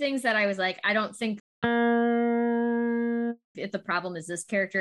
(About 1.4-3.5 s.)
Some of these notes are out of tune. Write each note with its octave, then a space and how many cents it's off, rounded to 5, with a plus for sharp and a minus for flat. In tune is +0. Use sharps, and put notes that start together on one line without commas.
A#3 +15